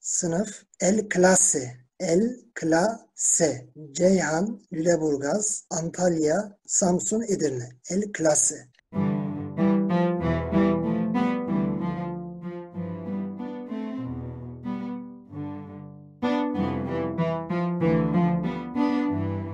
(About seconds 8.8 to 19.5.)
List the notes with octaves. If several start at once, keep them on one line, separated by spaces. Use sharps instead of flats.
G2 D3 E3 G3
E3 G3
F3
E2 B2 E3
E3 G3
F3 A3
G3 B3
D2 D3 E3 G3
F3
F3
G2 E3 F3
G3 B3
B3 D4
A3 C4
E2 B2
G3 B3
G2 D3
B3 D4
F2 C3 E3 G3 B3
E3 G3
E3
F3
D2 D3 E3
F3
G3 B3
B3 D4
G2 E3